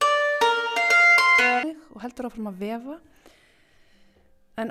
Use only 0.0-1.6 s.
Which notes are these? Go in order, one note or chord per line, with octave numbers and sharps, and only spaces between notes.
D5
A#4
F5
F5
C6
B3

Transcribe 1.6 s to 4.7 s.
þig og heldur áfram að vefa. En